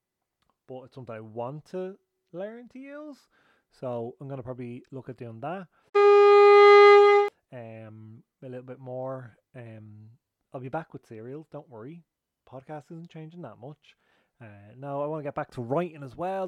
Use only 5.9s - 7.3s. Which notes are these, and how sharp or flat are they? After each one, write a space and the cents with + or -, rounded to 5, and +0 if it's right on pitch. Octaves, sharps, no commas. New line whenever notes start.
G#4 -30